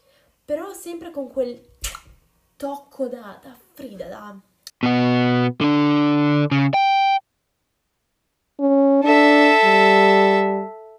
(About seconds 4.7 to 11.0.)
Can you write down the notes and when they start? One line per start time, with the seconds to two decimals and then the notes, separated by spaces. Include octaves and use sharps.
4.83 B2 B3
5.61 D3 D4
6.51 C#3
6.74 G5
8.60 C#4
9.04 D4 A4 E5
9.65 G3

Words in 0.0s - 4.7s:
però sempre con quel tocco da, da Frida, da